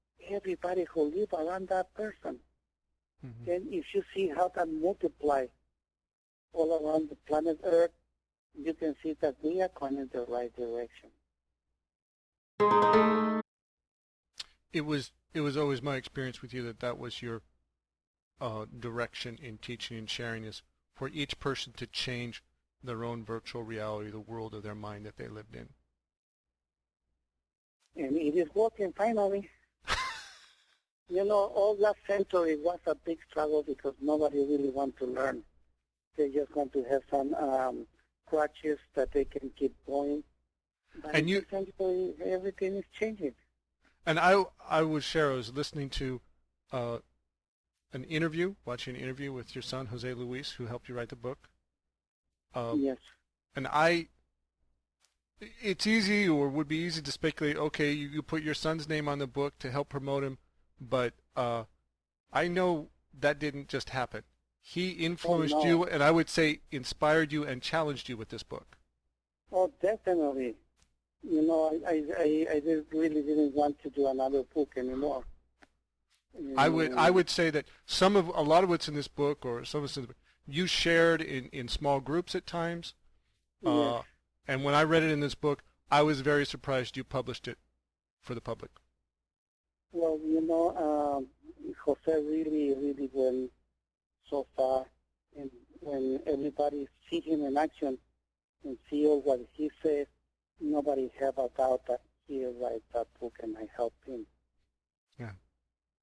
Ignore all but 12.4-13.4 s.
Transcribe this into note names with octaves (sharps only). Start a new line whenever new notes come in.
G#3
D#4
D#4
A3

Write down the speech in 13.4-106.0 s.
It was it was always my experience with you that that was your uh, direction in teaching and sharing is for each person to change their own virtual reality, the world of their mind that they lived in. And it is working finally. you know, all that century was a big struggle because nobody really wanted to learn. They just want to have some um, crutches that they can keep going. But and you, everything is changing. And I, I was share. I was listening to uh, an interview, watching an interview with your son Jose Luis, who helped you write the book. Um, yes. And I, it's easy or would be easy to speculate. Okay, you, you put your son's name on the book to help promote him, but uh, I know that didn't just happen. He influenced oh, no. you, and I would say inspired you and challenged you with this book. Oh, definitely. You know, I I I, I really didn't want to do another book anymore. I would I would say that some of a lot of what's in this book or some of this you shared in, in small groups at times. Uh, and when I read it in this book, I was very surprised you published it for the public. Well, you know, um, Jose really, really well so far. And when everybody see him in action and see all what he says, nobody have a doubt that he'll write that book and I help him. Yeah.